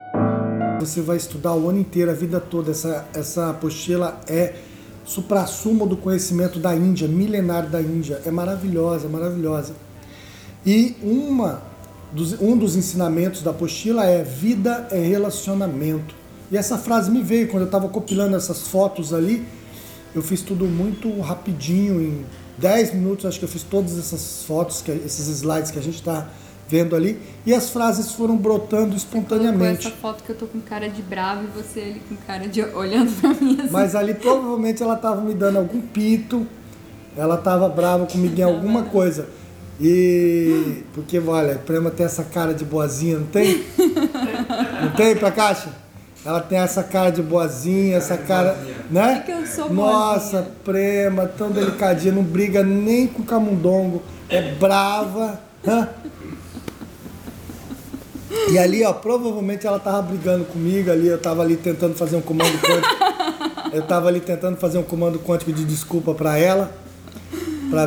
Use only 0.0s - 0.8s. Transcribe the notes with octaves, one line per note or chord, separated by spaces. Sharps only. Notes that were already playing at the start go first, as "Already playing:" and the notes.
Already playing: F#5
A2 E3 G3 B3
F5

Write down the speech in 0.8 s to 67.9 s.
você vai estudar o ano inteiro, a vida toda. Essa, essa apostila é supra-sumo do conhecimento da Índia, milenário da Índia. É maravilhosa, maravilhosa. E uma dos, um dos ensinamentos da apostila é vida é relacionamento. E essa frase me veio quando eu estava compilando essas fotos ali. Eu fiz tudo muito rapidinho, em 10 minutos, acho que eu fiz todas essas fotos, que, esses slides que a gente está vendo ali, e as frases foram brotando espontaneamente. essa foto que eu tô com cara de bravo e você ali com cara de olhando para mim assim. Mas ali provavelmente ela estava me dando algum pito, ela estava brava comigo em alguma coisa. E porque olha, a Prema tem essa cara de boazinha, não tem? Não tem pra caixa? Ela tem essa cara de boazinha, essa cara, né? É que eu sou Nossa, boazinha. Prema, tão delicadinha, não briga nem com camundongo, é brava. E ali, ó, provavelmente ela tava brigando comigo ali, eu tava ali tentando fazer um comando quântico. Eu tava ali tentando fazer um comando quântico de desculpa para ela, para